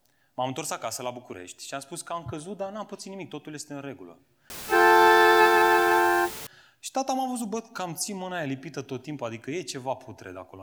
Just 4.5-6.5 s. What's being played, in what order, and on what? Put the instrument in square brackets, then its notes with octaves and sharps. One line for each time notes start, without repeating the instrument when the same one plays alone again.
[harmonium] F4 G5 A5 [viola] A4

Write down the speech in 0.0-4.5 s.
M-am întors acasă la București și am spus că am căzut, dar n-am pățit nimic, totul este în regulă.